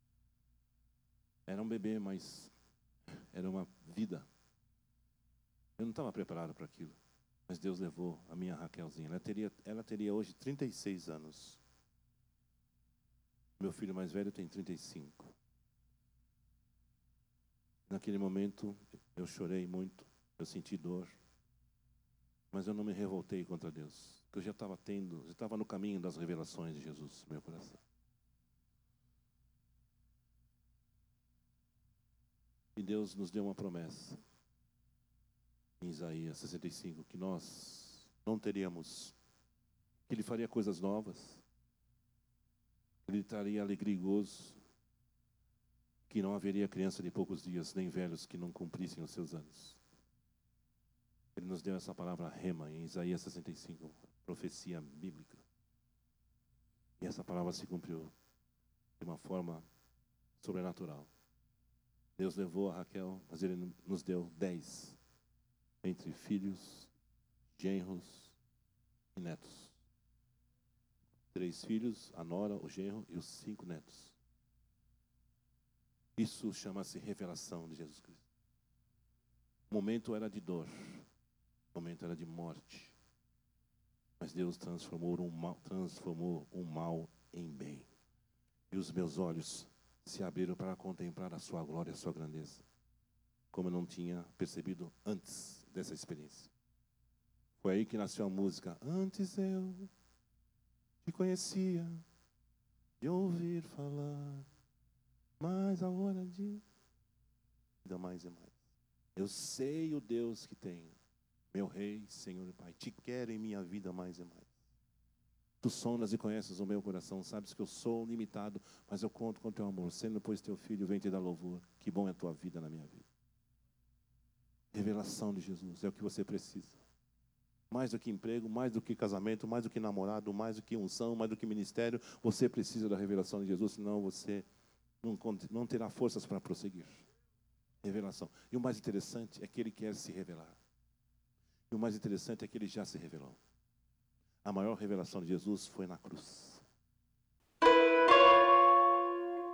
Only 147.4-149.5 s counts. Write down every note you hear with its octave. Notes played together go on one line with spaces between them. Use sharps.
E4 B4
F4 C#5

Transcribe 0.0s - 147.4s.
Era um bebê, mas era uma vida. Eu não estava preparado para aquilo. Mas Deus levou a minha Raquelzinha. Ela teria, ela teria hoje 36 anos. Meu filho mais velho tem 35. Naquele momento, eu chorei muito, eu senti dor. Mas eu não me revoltei contra Deus, porque eu já estava tendo, já estava no caminho das revelações de Jesus no meu coração. E Deus nos deu uma promessa em Isaías 65 que nós não teríamos, que Ele faria coisas novas, que Ele traria alegria e gozo, que não haveria criança de poucos dias, nem velhos que não cumprissem os seus anos. Ele nos deu essa palavra rema em Isaías 65, profecia bíblica. E essa palavra se cumpriu de uma forma sobrenatural. Deus levou a Raquel, mas ele nos deu dez, entre filhos, genros e netos. Três filhos, a nora, o genro e os cinco netos. Isso chama-se revelação de Jesus Cristo. O momento era de dor, o momento era de morte. Mas Deus transformou um mal, transformou um mal em bem. E os meus olhos se abriram para contemplar a sua glória, a sua grandeza, como eu não tinha percebido antes dessa experiência. Foi aí que nasceu a música Antes eu te conhecia de ouvir falar, mas a hora de ainda mais e mais. Eu sei o Deus que tenho meu Rei, Senhor e Pai, te quero em minha vida mais e mais. Tu sondas e conheces o meu coração, sabes que eu sou limitado, mas eu conto com teu amor. Sendo, pois, teu filho, vem te dar louvor. Que bom é a tua vida na minha vida. Revelação de Jesus é o que você precisa. Mais do que emprego, mais do que casamento, mais do que namorado, mais do que unção, mais do que ministério, você precisa da revelação de Jesus, senão você não, não terá forças para prosseguir. Revelação. E o mais interessante é que ele quer se revelar. E o mais interessante é que ele já se revelou. A maior revelação de Jesus foi na cruz.